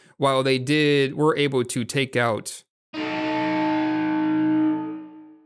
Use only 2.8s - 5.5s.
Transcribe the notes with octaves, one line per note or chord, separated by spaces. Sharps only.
D#4 A4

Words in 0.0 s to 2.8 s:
while they did were able to take out